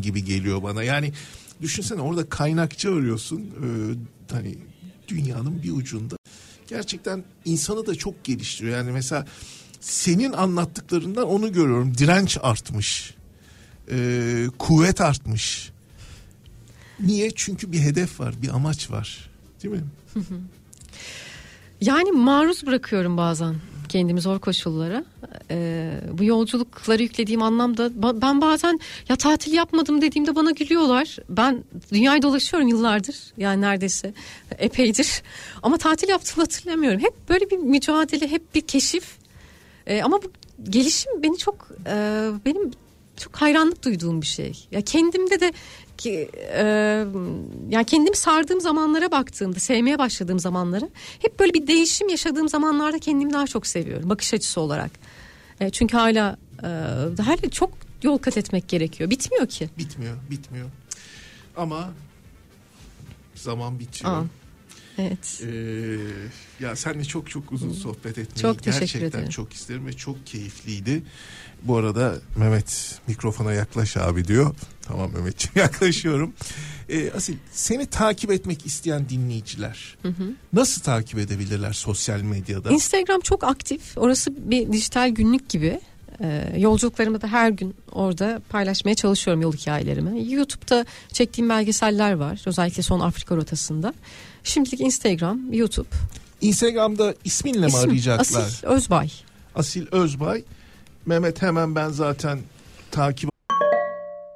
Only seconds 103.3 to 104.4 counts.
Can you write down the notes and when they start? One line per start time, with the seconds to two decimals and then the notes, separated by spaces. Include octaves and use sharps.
103.50 C#6
103.61 D5
103.72 F5